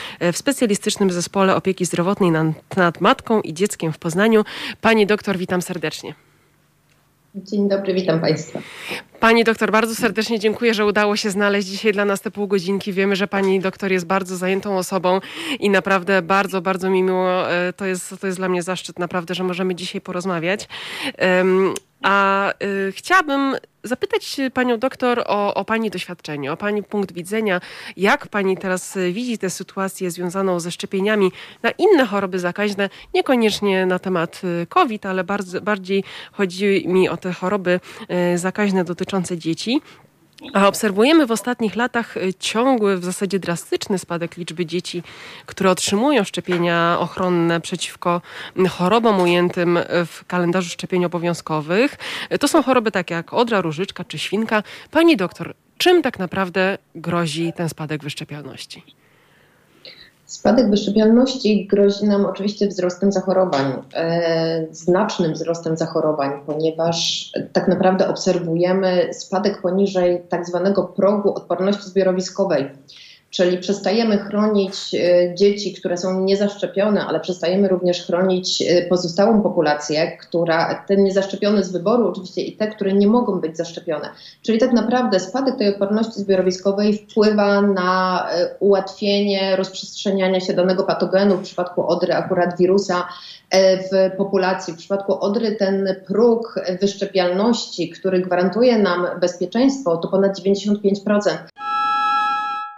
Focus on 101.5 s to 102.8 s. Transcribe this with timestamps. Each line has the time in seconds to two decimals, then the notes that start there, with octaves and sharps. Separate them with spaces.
101.62 G#5 E6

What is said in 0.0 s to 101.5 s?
e, w specjalistycznym zespole opieki zdrowotnej nad, nad matką i dzieckiem w Poznaniu. Pani doktor, witam serdecznie. Dzień dobry, witam Państwa. Pani doktor, bardzo serdecznie dziękuję, że udało się znaleźć dzisiaj dla nas te pół godzinki. Wiemy, że pani doktor jest bardzo zajętą osobą i naprawdę bardzo, bardzo mi miło. E, to jest, to jest dla mnie zaszczyt, naprawdę, że możemy dzisiaj porozmawiać. A y, chciałabym zapytać panią doktor o, o, pani doświadczenie, o pani punkt widzenia. Jak pani teraz widzi tę sytuację związaną ze szczepieniami na inne choroby zakaźne, niekoniecznie na temat y, COVID, ale bardzo, bardziej chodzi mi o te choroby y, zakaźne dotyczące dzieci. A obserwujemy w ostatnich latach y, ciągły, w zasadzie drastyczny spadek liczby dzieci, które otrzymują szczepienia ochronne przeciwko chorobom ujętym w kalendarzu szczepień obowiązkowych. To są choroby takie jak odra, różyczka czy świnka. Pani doktor, czym tak naprawdę grozi ten spadek wyszczepialności? Spadek wyszczepialności grozi nam oczywiście wzrostem zachorowań, e, znacznym wzrostem zachorowań, ponieważ tak naprawdę obserwujemy spadek poniżej tak zwanego progu odporności zbiorowiskowej. Czyli przestajemy chronić e, dzieci, które są niezaszczepione, ale przestajemy również chronić e, pozostałą populację, która, te niezaszczepione z wyboru oczywiście i te, które nie mogą być zaszczepione. Czyli tak naprawdę spadek tej odporności zbiorowiskowej wpływa na e, ułatwienie rozprzestrzeniania się danego patogenu, w przypadku odry akurat wirusa, w populacji. W przypadku odry ten próg wyszczepialności, który gwarantuje nam bezpieczeństwo, to ponad 95%.